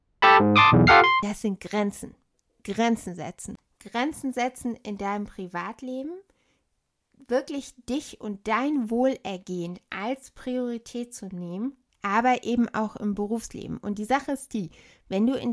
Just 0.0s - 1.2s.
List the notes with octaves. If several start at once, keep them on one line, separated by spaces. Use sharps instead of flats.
G4 A4 A5 B5
G#2
A5 C6 D6 D#6
B1 E2
F4 G4 A4 F#5 F6 C7
C6